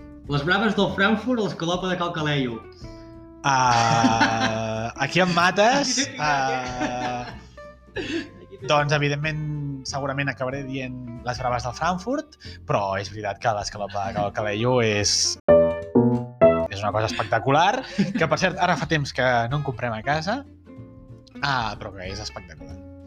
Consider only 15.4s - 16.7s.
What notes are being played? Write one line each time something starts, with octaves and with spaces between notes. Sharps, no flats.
E2 D5
B2 A#3
E2 E5